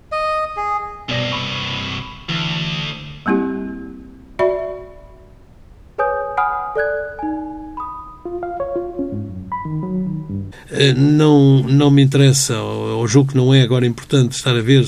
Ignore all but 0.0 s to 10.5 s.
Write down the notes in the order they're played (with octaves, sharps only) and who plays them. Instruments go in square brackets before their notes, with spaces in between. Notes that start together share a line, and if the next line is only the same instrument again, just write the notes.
[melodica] D#5
G#4
[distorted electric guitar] C2 G2 [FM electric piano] B2 D5 A#6
[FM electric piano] B5 C#6
[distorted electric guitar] D2 [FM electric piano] E3
[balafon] G3 A#3 C4 E4 G4
F#4 D5 E5 B5
[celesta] G#4 B4 C#5 G#5 D#6 G6
F#5 G#5 B5 D#6 F6
A4 D5 F#6 G#6
D#4 G#5
B5 D#6
[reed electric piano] F4
F5
C#5
F4
C#4
G#2
F#2
B5
D#3
F#3
D#3
G2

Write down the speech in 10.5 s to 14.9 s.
eh, não, não me interessa, ou julgo que não é agora importante estar a ver